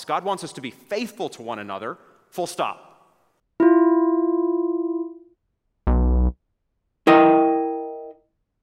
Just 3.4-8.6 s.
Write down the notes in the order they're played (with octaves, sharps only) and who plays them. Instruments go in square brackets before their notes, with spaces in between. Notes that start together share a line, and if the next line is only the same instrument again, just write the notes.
[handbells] E4 F4
[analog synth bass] B1
[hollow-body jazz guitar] E4 A#4 D#5 G5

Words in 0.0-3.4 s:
God wants us to be faithful to one another, full stop.